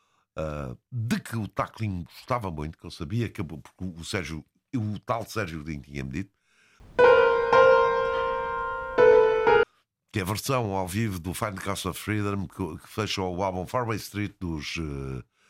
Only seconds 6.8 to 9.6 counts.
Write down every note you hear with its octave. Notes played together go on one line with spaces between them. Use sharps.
B4
A#4 C5
A#4 C5
A4 B4
G#4 A#4